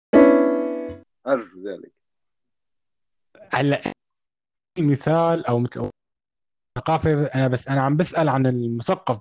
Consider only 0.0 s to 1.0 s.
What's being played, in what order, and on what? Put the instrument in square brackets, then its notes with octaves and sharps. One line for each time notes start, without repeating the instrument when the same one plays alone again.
[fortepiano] B3 C#4 D4 E4